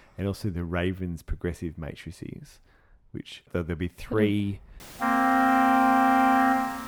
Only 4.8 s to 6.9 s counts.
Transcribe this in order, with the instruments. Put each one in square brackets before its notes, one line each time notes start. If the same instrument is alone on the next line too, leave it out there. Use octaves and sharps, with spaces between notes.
[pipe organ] A#3 C4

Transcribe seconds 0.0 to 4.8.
and also the Ravens progressive matrices, which there'll be three